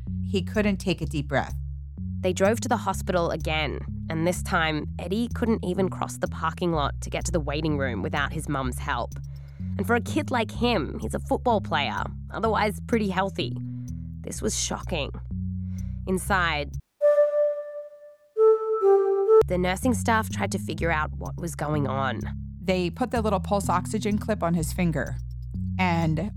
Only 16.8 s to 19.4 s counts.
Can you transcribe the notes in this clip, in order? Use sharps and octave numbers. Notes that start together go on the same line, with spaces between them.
D5
A4
G4
A4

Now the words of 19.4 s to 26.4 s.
the nursing staff tried to figure out what was going on. They put the little pulse oxygen clip on his finger. And